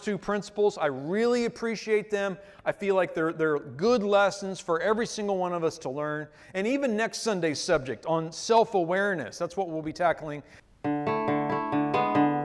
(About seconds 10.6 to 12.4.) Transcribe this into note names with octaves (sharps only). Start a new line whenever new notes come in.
D3
A3 E4
D3
A3 E4
D3
G#3 B3
D3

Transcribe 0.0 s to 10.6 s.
two principles. I really appreciate them. I feel like they're, they're good lessons for every single one of us to learn. And even next Sunday's subject on self awareness, that's what we'll be tackling